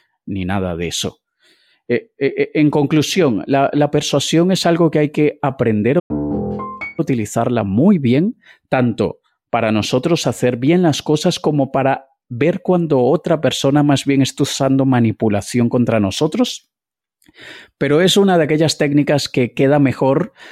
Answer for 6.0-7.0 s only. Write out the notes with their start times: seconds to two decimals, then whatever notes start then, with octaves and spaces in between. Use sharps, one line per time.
6.10 D2
6.31 E1
6.59 C6
6.81 C#7